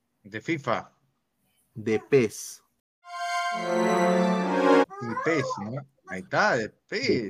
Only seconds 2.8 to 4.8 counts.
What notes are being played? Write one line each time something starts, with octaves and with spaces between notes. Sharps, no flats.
F5 C6 G6 C#7
F3 F#3 A3 B6
A5 D6
C#4 D4 F#4 A#4 C5 G#5